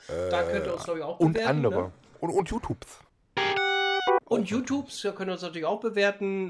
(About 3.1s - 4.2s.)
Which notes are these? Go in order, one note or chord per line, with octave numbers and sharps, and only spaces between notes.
G4 G#4 A#4
F#5
F#4 G4 B4